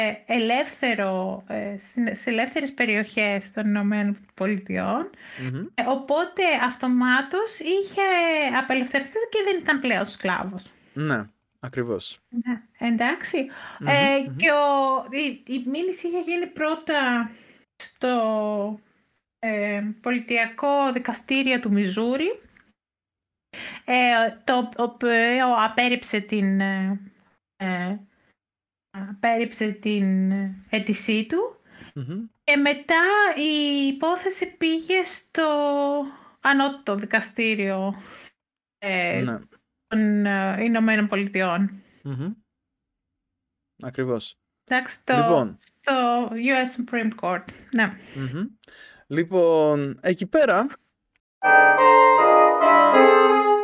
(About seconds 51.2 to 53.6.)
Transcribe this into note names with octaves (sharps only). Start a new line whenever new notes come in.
G#2 D3 B3 D4 D#4 G5
D3 C5 A#5
D4 F4 G#4 A#4 B4 D#5
G3 D4 E4 F4 D#5 E5
C4 G#4 A4
G#4